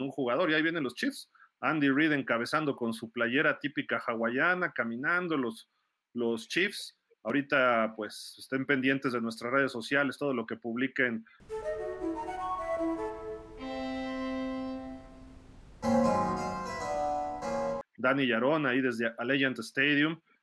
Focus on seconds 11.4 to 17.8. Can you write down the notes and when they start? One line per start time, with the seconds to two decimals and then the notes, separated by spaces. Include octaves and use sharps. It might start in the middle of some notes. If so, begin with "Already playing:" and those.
11.50 A4
11.64 D#5
11.78 F#4
12.01 E4
12.15 A#5
12.27 F#5
12.39 C#6
12.58 E5
12.79 E4
12.97 A4
13.59 C4 E5
15.83 D#2 G#2 C#3 E3 C4 C6
16.04 F#2 B2 G#3 D#4 F4
16.37 F4 C5
16.66 E4 B4
16.80 B3 D4 E4
17.42 C#3 E3 F3 A#3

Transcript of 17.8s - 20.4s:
Dani Yarón ahí desde Allegiant Stadium.